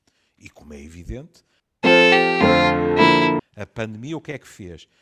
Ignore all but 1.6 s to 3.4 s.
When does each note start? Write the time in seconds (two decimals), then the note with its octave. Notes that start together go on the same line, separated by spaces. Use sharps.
1.84 F3 C4 F4 A4 C5
2.12 G4
2.41 F2 D3 F3 A3 C4 F4
2.98 D3 F3 A#3 E4